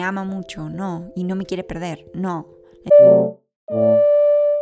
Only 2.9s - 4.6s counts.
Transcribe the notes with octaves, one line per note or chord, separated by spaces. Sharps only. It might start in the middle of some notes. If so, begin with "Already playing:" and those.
Already playing: D5
C3 F#3 A3
A2 A3 D5